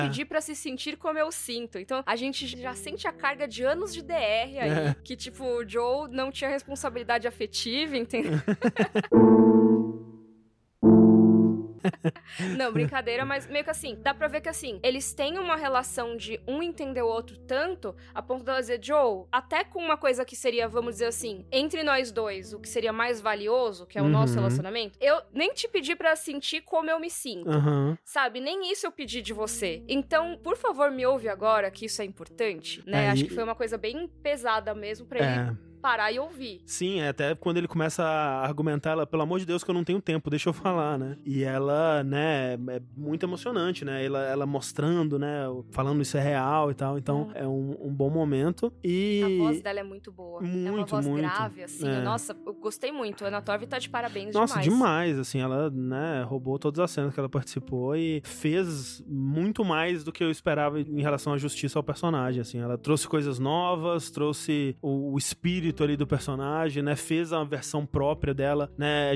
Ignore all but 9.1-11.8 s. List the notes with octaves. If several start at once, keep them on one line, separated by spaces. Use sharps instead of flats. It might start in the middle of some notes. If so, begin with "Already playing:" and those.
A#2 A3 E4 A#4
A2 F3 A3 E4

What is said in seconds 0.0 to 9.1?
pedi pra se sentir como eu sinto. Então a gente já sente a carga de anos de DR aí. É. Que, tipo, o Joe não tinha responsabilidade afetiva, entendeu?